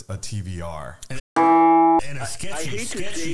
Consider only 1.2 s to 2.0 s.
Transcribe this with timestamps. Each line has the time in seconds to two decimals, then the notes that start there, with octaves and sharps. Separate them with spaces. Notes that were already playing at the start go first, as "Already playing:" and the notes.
1.36 E3